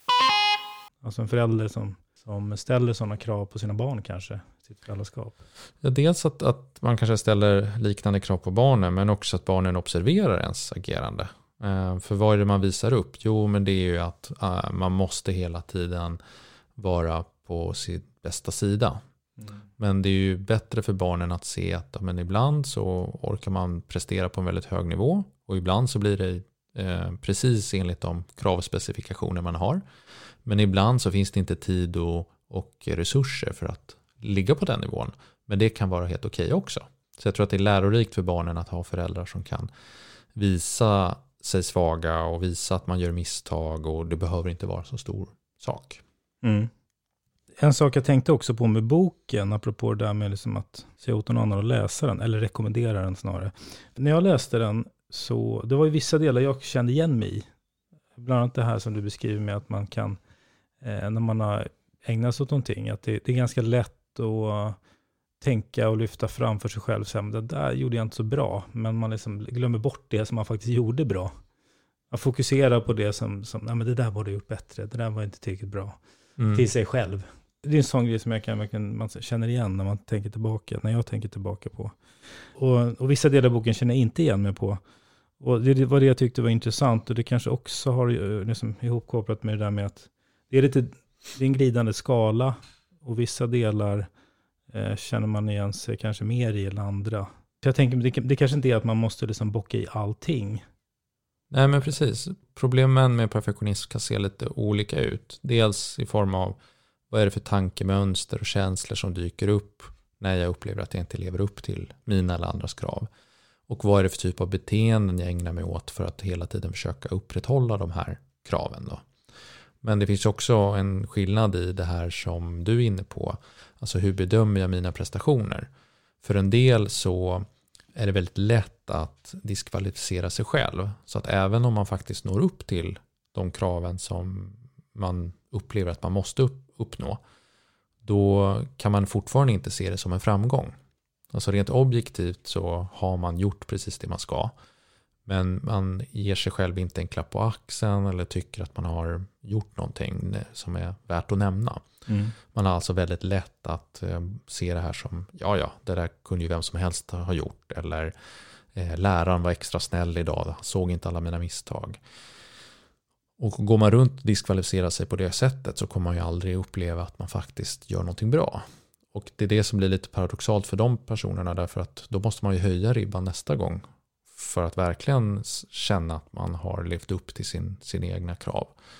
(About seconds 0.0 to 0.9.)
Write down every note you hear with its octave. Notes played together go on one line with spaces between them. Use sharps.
B4
C4
G#4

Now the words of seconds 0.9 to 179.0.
Alltså en förälder som, som ställer sådana krav på sina barn kanske, sitt föräldraskap. Ja, dels att, att man kanske ställer liknande krav på barnen, men också att barnen observerar ens agerande. Eh, för vad är det man visar upp? Jo, men det är ju att uh, man måste hela tiden vara på sin bästa sida. Mm. Men det är ju bättre för barnen att se att men ibland så orkar man prestera på en väldigt hög nivå och ibland så blir det eh, precis enligt de kravspecifikationer man har. Men ibland så finns det inte tid och, och resurser för att ligga på den nivån. Men det kan vara helt okej okay också. Så jag tror att det är lärorikt för barnen att ha föräldrar som kan visa sig svaga och visa att man gör misstag och det behöver inte vara så stor sak. Mm en sak jag tänkte också på med boken, apropå det där med liksom att säga åt någon annan att läsa den, eller rekommendera den snarare. När jag läste den, så det var ju vissa delar jag kände igen mig i. Bland annat det här som du beskriver med att man kan, eh, när man har ägnat sig åt någonting, att det, det, är ganska lätt att tänka och lyfta fram för sig själv, så här, det där gjorde jag inte så bra, men man liksom glömmer bort det som man faktiskt gjorde bra. att fokusera på det som, som nej, men det där borde jag gjort bättre, det där var inte tillräckligt bra. Mm. Till sig själv. Det är en sån grej som jag kan verkligen, man känner igen när man tänker tillbaka, när jag tänker tillbaka på. Och, och vissa delar av boken känner jag inte igen mig på. Och det var det jag tyckte var intressant och det kanske också har eh, liksom ihopkopplat med det där med att det är lite, det är en glidande skala och vissa delar eh, känner man igen sig kanske mer i än andra. Så jag tänker, det, det kanske inte är att man måste liksom bocka i allting. Nej men precis. Problemen med perfektionism kan se lite olika ut. Dels i form av vad är det för tankemönster och känslor som dyker upp när jag upplever att jag inte lever upp till mina eller andras krav. Och vad är det för typ av beteenden jag ägnar mig åt för att hela tiden försöka upprätthålla de här kraven då. Men det finns också en skillnad i det här som du är inne på. Alltså hur bedömer jag mina prestationer? För en del så är det väldigt lätt att diskvalificera sig själv. Så att även om man faktiskt når upp till de kraven som man upplever att man måste uppnå, då kan man fortfarande inte se det som en framgång. Alltså rent objektivt så har man gjort precis det man ska. Men man ger sig själv inte en klapp på axeln eller tycker att man har gjort någonting som är värt att nämna. Mm. Man har alltså väldigt lätt att eh, se det här som, ja ja, det där kunde ju vem som helst ha gjort. Eller eh, läraren var extra snäll idag, såg inte alla mina misstag. Och går man runt och diskvalificerar sig på det sättet så kommer man ju aldrig uppleva att man faktiskt gör någonting bra. Och det är det som blir lite paradoxalt för de personerna därför att då måste man ju höja ribban nästa gång för att verkligen känna att man har levt upp till sin, sina egna krav.